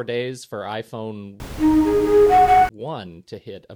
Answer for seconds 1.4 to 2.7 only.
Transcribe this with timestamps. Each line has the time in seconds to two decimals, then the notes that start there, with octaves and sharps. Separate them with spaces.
1.59 D#4
1.85 G#4
2.05 G#4
2.28 F#5
2.47 F#5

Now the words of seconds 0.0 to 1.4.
days for iPhone